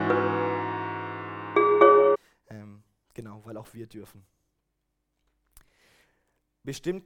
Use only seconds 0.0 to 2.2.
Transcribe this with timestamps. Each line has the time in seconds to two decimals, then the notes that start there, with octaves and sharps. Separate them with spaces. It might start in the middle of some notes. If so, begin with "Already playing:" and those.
Already playing: G#2 E3 C#4 F#4
0.10 B4
1.56 G#4
1.81 G#4 C#5